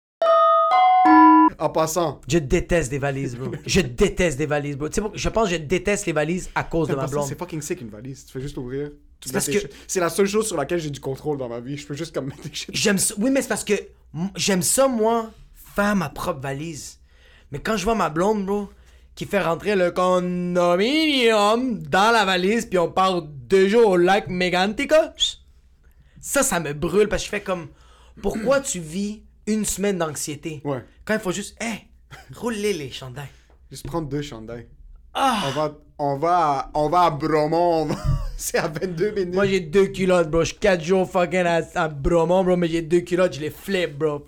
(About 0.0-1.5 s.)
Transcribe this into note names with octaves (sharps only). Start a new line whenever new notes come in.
E5 D#6
F#5 C6
D#4 B5